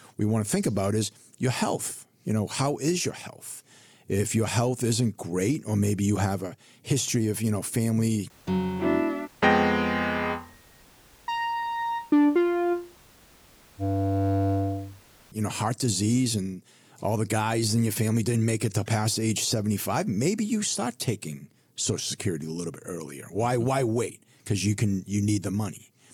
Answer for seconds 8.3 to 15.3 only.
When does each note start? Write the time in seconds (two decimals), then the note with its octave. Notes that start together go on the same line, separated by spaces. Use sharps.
8.47 F2 C#3 F#3
8.81 G#3 B3 D4 E4 F#4 E5
9.42 F2 G#3 B3 G5 A#6
11.28 A#5
12.12 D4
12.36 F4
13.80 G2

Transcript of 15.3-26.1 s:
you know, heart disease and all the guys in your family didn't make it to past age 75, maybe you start taking Social Security a little bit earlier. Why, why wait? Because you can, you need the money.